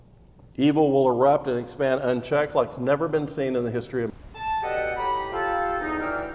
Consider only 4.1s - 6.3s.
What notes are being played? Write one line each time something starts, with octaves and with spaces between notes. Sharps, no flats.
A5
B2 G4 A4 D5 D#5 F#5
A2 G4 A#5 B5
F4 G4 A4
E2 D#4
E3 F#3 D4 A4 G5 F6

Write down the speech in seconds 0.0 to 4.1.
Evil will erupt and expand unchecked like it's never been seen in the history of